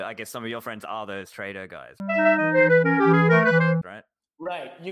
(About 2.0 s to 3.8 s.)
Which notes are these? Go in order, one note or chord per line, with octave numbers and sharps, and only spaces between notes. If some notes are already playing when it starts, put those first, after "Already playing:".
Already playing: G3
E5
D#4
E5
E3 D#5
C5
E3
B4
C#4 A#4
G4
E3
G#4
A3 A#4
B4
E3
C5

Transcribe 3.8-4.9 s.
right? Right. You